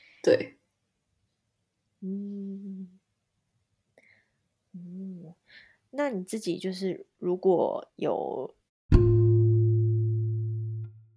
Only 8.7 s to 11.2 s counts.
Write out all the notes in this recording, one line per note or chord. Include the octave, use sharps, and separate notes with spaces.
A2 F4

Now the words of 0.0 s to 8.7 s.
对，嗯，嗯，那你自己就是如果有